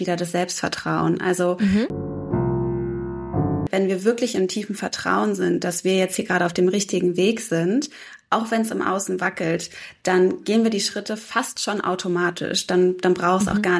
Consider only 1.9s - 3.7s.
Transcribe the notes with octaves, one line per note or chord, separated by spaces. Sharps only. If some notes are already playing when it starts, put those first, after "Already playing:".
Already playing: G1 F#2 D3 F3 A3
C2 A#2 F3
G#1 F#2 D3